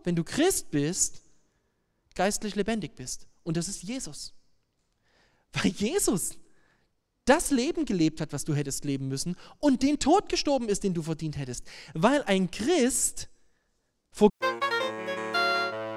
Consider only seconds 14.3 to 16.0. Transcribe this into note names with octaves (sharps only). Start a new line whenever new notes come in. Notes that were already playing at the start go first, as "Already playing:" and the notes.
A#2 C5
A#2 C#5
A#4
A2 C5
F#3
C#5
A2
F#3 F5
A2
A2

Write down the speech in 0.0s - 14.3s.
wenn du Christ bist, geistlich lebendig bist. Und das ist Jesus. Weil Jesus das Leben gelebt hat, was du hättest leben müssen, und den Tod gestorben ist, den du verdient hättest. Weil ein Christ vor